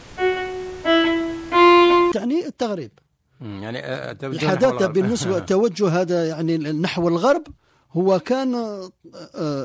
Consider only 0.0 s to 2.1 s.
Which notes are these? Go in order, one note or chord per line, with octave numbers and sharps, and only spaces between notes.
F#4
E4
F4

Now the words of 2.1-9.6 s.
تعني التغريب. يعني الحداثة بالنسبة توجه هذا يعني نحو الغرب هو كان